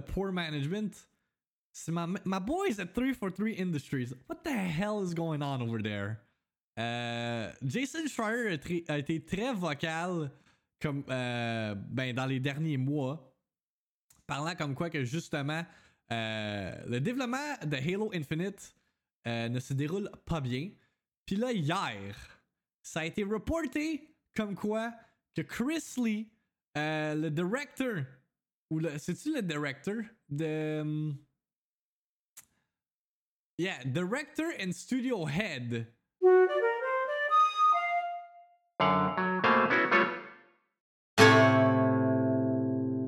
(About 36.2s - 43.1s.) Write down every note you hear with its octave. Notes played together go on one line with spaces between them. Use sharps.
F#4
D5
A#4
C5
D5
D#6
F5
F#2 D3 F5 F#5
F#3
B2 A3 A#3 C5 F5 G#5
B3 C#4 E4 F#4
G3 A3 B3 F4 A4 C#5
A2 C3 A3 E4 C#5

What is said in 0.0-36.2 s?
poor management, c'est ma, my boys at 343 Industries. What the hell is going on over there? Jason Schreier a, a été très vocal ben, dans les derniers mois, parlant comme quoi que justement euh, le développement de Halo Infinite euh, ne se déroule pas bien. Puis là, hier, ça a été reporté comme quoi que Chris Lee, euh, le director, ou le. C'est-tu le director de. hum, Yeah, director and studio head